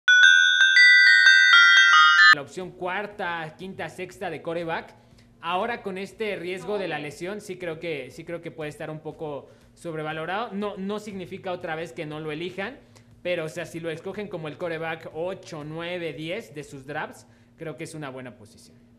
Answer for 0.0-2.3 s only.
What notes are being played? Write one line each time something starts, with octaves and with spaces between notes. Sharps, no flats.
F#6
G6
G6
B6
A#6
G6
F6
G6
D#6
A6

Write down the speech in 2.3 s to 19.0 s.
la opción cuarta, quinta, sexta de coreback. Ahora con este riesgo de la lesión sí creo que sí creo que puede estar un poco sobrevalorado. No, no significa otra vez que no lo elijan, pero o sea, si lo escogen como el coreback 8, 9, 10 de sus drafts, creo que es una buena posición.